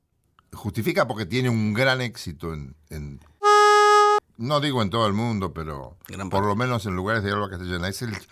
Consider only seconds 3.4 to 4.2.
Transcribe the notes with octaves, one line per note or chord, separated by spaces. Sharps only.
G#4